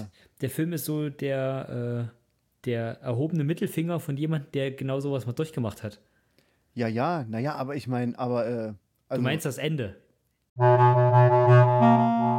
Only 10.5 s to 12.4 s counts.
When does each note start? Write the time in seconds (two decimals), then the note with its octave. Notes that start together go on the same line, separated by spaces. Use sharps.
10.59 B2
10.77 B2
10.94 B2
11.11 B2
11.28 B2
11.46 B2
11.63 B2
11.80 A#3
11.97 A#3
12.15 B2